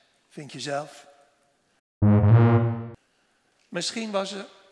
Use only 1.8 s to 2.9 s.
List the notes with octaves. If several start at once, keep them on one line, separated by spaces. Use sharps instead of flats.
G#2
G#2
A#2